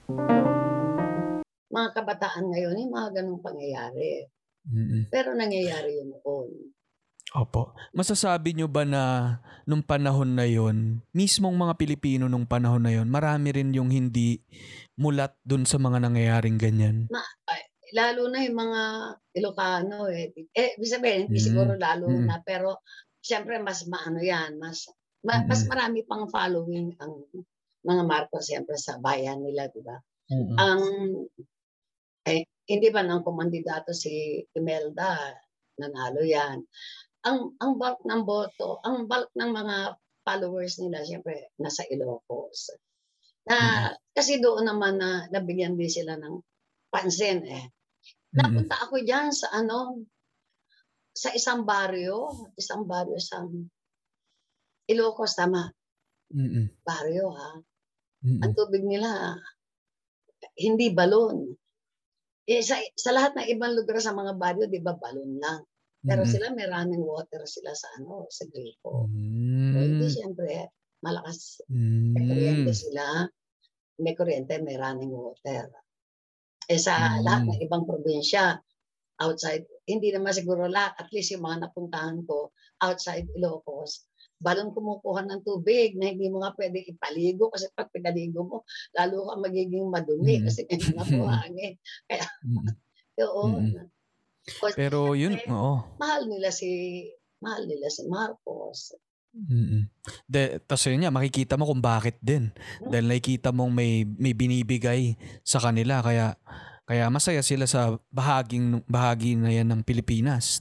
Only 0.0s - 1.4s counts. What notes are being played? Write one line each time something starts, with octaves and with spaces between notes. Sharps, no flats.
C3
D4
D#3 A#3
C4
C3 D4
D#3
D#3
F3 D#4
F3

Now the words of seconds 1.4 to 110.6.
mga kabataan ngayon yung mga ganong pangyayari. Mm-mm. Pero nangyayari yun noon. Opo. Masasabi nyo ba na nung panahon na yon, mismong mga Pilipino nung panahon na yon, marami rin yung hindi mulat dun sa mga nangyayaring ganyan? Lalo na yung mga Ilocano eh. Eh, sabihin, hindi Mm. siguro lalo Mm. na. Pero, siyempre, mas maano yan. Mas, ma- Mm-mm. mas marami pang following ang mga Marcos siyempre sa bayan nila, di ba? Mm-mm. Ang, eh, hindi ba ng kumandidato si Imelda, nanalo yan. Ang, ang bulk ng boto, ang bulk ng mga followers nila, siyempre, nasa Ilocos. Na, kasi doon naman na nabigyan din sila ng pansin eh. Mm-mm. Napunta ako diyan sa ano, sa isang baryo, isang baryo sa Ilocos, tama, Mm-mm. baryo ha. Mm-mm. Ang tubig nila, hindi balon. Eh, sa, sa lahat ng ibang lugar sa mga baryo, di ba, balon lang. Pero Mm-mm. sila may running water sila sa ano, sa gripo. So, Mm. hindi siyempre malakas may Mm. kuryente sila, may kuryente, may running water. Eh sa Mm. lahat ng ibang probinsya, outside, hindi naman siguro lahat, at least yung mga napuntahan ko, outside Ilocos, balon kumukuha ng tubig na hindi mo nga pwede ipaligo kasi pag pinaligo mo, lalo ka magiging madumi Mm. kasi may nakuhangin. Mm. Yun. O, Pero yun, Eh, oo. mahal nila si mahal nila si Marcos. Mm. De, tas yun nga, makikita mo kung bakit din. Dahil nakikita mong may, may binibigay sa kanila. Kaya, kaya masaya sila sa bahaging, bahagi na yan ng Pilipinas.